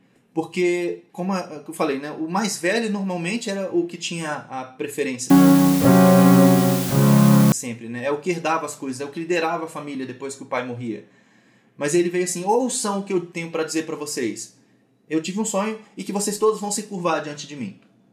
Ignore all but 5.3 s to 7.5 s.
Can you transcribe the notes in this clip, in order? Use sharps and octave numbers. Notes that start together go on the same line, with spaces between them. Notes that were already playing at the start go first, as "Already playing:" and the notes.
Already playing: D#3 F#3 C#4
C3 F#3 C#4
C#3 F3 G#3